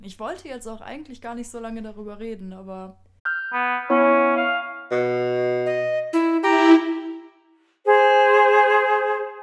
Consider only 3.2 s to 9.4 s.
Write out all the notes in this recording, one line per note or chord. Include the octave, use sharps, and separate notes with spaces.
F6 G6
B3
B3 C#4 E4 C#5
F5
B2
D#5
E4
E4 G4 A#5
G#4 C5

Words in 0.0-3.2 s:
Ich wollte jetzt auch eigentlich gar nicht so lange darüber reden, aber